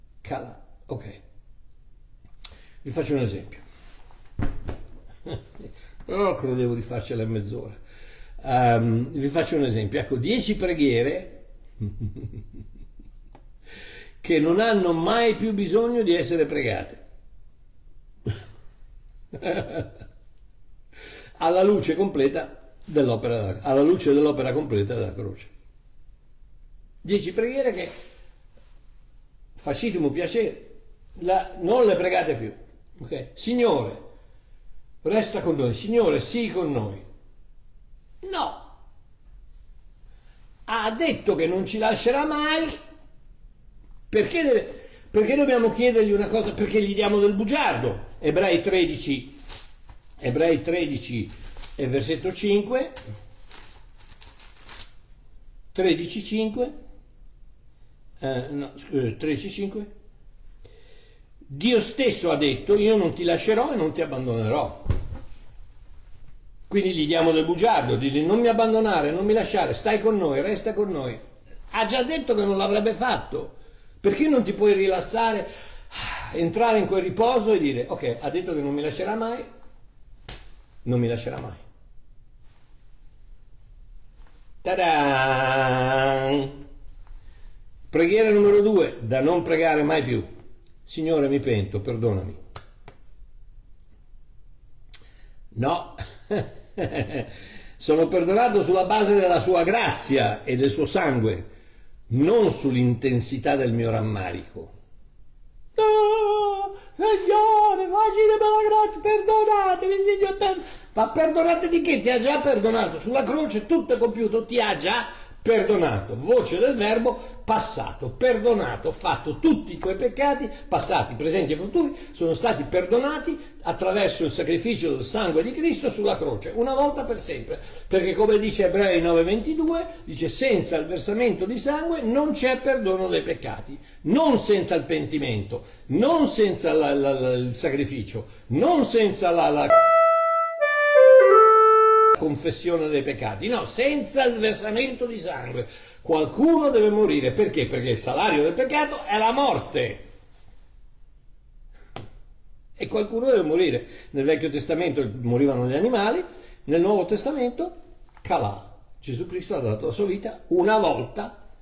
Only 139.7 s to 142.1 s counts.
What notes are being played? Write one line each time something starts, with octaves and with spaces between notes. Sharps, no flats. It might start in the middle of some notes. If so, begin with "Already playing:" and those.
Already playing: E5
D5
C5
G4
A4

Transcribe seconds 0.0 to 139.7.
Cala. Ok. Vi faccio un esempio. Oh, credevo di farcela in mezz'ora. Um, vi faccio un esempio. Ecco, 10 preghiere che non hanno mai più bisogno di essere pregate. alla luce completa dell'opera, alla luce dell'opera completa della croce. 10 preghiere che facitemi un piacere, la, non le pregate più. Okay? Signore, resta con noi. Signore, sii con noi. No. Ha detto che non ci lascerà mai. Perché, deve, perché dobbiamo chiedergli una cosa? Perché gli diamo del bugiardo. Ebrei 13, Ebrei 13 e versetto 5. 13, 5 eh, no, 13.5 Dio stesso ha detto io non ti lascerò e non ti abbandonerò. Quindi gli diamo del bugiardo digli non mi abbandonare, non mi lasciare stai con noi, resta con noi. Ha già detto che non l'avrebbe fatto. Perché non ti puoi rilassare entrare in quel riposo e dire ok, ha detto che non mi lascerà mai non mi lascerà mai. Ta-da! Preghiera numero due, da non pregare mai più. Signore, mi pento, perdonami. No, sono perdonato sulla base della sua grazia e del suo sangue, non sull'intensità del mio rammarico. No, Signore, facile per la grazia, perdonatemi, Signore, per... ma perdonate di che? Ti ha già perdonato, sulla croce tutto è compiuto, ti ha già perdonato, voce del verbo passato, perdonato, fatto tutti i tuoi peccati, passati, presenti e futuri, sono stati perdonati attraverso il sacrificio del sangue di Cristo sulla croce, una volta per sempre, perché come dice Ebrei 9:22, dice senza il versamento di sangue non c'è perdono dei peccati, non senza il pentimento, non senza la, la, la, il sacrificio, non senza la